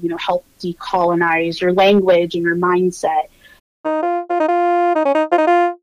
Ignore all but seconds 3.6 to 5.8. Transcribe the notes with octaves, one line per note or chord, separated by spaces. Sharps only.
D#4
F4
F4
D#4
F4
D#4
C#4
D#4
F4
D#4
F4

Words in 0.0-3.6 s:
you know, help decolonize your language and your mindset,